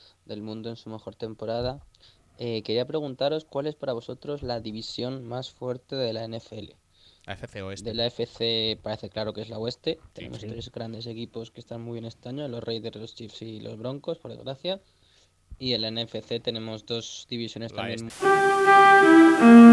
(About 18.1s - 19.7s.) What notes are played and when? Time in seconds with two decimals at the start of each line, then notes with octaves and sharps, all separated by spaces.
18.21 G4
18.65 G4
19.05 E4
19.38 A#3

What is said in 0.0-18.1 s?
del mundo en su mejor temporada. Eh, quería preguntaros cuál es para vosotros la división más fuerte de la NFL. AFC Oeste. De la FC parece claro que es la oeste. Tenemos sí. tres grandes equipos que están muy bien este año, los Raiders, los Chiefs y los Broncos, por desgracia. Y en la NFC tenemos dos divisiones La también este.